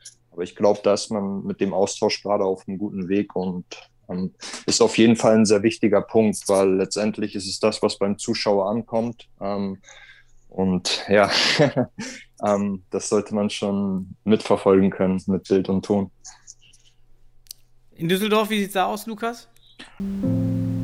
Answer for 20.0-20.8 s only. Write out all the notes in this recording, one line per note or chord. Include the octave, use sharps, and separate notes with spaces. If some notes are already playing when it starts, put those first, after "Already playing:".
Already playing: G3
A2 F3 C4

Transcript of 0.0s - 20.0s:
Aber ich glaube, da ist man mit dem Austausch gerade auf einem guten Weg und ist auf jeden Fall ein sehr wichtiger Punkt, weil letztendlich ist es das, was beim Zuschauer ankommt. Ähm, und ja, ähm, das sollte man schon mitverfolgen können mit Bild und Ton. In Düsseldorf, wie sieht es da aus, Lukas?